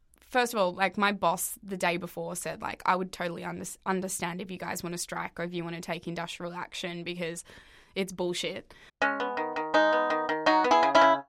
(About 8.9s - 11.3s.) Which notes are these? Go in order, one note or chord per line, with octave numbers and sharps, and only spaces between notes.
G#3 C#4
B3
D#3
D#3
G#3 D#4
B3
D#3
D#3
F#3 D#4 F#4
B3
E4 G#4
C#3
C#4 E4
C#3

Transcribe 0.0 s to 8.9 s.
first of all, like my boss the day before said, like I would totally under, understand if you guys want to strike or if you want to take industrial action because it's bullshit.